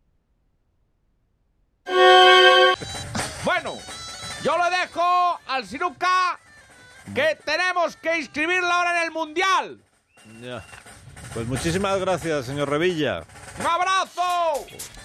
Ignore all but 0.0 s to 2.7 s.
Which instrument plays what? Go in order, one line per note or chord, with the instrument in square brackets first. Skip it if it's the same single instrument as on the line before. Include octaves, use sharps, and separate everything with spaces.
[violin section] F#4 C5 G6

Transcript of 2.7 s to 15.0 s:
Bueno, yo le dejo al Sinuca que tenemos que inscribirla ahora en el Mundial. Ya. Pues muchísimas gracias, señor Revilla. ¡Un abrazo!